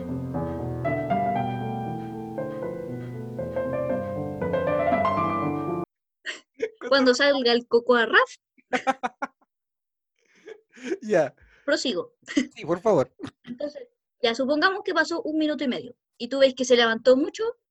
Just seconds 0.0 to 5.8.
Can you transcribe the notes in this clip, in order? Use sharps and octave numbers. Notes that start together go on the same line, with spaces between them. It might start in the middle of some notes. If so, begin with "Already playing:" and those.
Already playing: F2 B3 C5
C3
E2
B2
D3 E5
G3 F5
F5
B2 G5
A3
E3
A3
D3 C5
F3 B4
B2
A3
E2 C5
C5
C3
D5
G2 C5
D3
F2 B4
C5
D3 D5
E5
F5
G2 E5
C6
E3 D6
D6
D3
F3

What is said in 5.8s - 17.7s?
cuando salga el cocoa raf, Ya. prosigo. Sí, por favor. Entonces, ya supongamos que pasó un minuto y medio y tú ves que se levantó mucho,